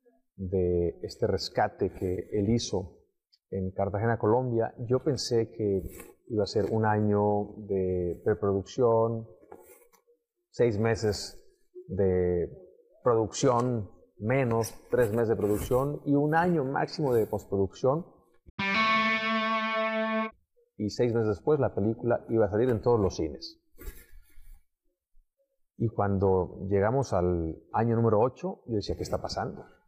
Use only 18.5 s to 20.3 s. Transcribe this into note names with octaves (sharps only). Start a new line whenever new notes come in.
G3
A3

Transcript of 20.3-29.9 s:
Y seis meses después la película iba a salir en todos los cines. Y cuando llegamos al año número 8, yo decía, ¿qué está pasando?